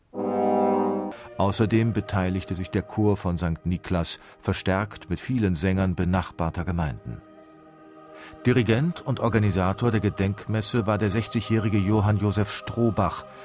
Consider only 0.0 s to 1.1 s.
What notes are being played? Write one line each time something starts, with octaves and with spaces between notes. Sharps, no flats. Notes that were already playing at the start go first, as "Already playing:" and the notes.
G#2 G3 B3